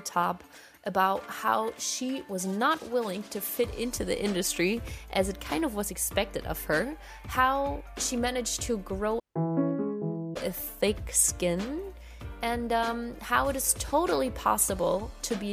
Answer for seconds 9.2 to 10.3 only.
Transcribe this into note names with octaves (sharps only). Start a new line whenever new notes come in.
E3
C#4
G#3
E3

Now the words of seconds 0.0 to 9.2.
top about how she was not willing to fit into the industry as it kind of was expected of her, how she managed to grow